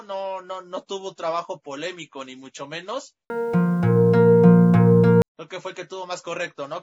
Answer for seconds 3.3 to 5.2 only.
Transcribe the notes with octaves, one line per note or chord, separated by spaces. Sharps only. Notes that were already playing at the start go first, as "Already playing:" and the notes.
Already playing: A#3
F3
A#2
A#3
F3
A#2
A#3